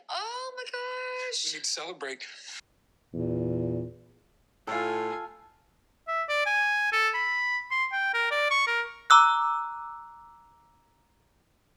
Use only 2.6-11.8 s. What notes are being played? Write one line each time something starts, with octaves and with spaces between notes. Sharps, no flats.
E2 A#2
A2 F4 A4 F5 G#5
E5
D5
G#5
A4
B5
C6
G5
A#4
D5
C#6
A#4
A#5 D6 E6 F#6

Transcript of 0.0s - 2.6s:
Oh my gosh. We need to celebrate.